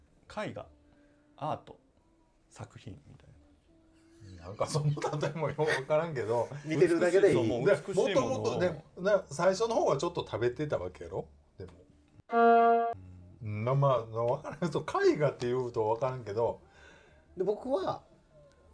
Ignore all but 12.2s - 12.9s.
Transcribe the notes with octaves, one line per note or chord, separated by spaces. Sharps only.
A#3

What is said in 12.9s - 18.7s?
うん、まあまあ分からん。と絵画って言うと分からんけど。で僕は